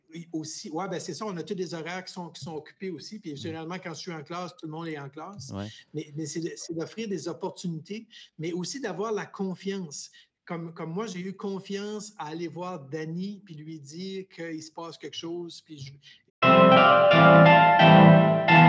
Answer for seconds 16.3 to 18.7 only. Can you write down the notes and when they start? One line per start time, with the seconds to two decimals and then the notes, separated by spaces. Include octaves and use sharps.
16.43 F2 C3 G3 C4 C5 E5
16.72 G5
16.76 D5 F5
17.11 A2 E3 G3 C4 D5 F5
17.46 F5 A5
17.79 A2 E3 G3 C4 E5 G5
18.48 E3 B3 F5 A5